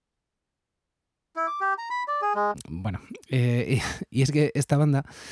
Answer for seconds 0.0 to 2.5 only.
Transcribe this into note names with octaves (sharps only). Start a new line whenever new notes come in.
E4
D6
G4
A#5
B5
D5
G#4
G#3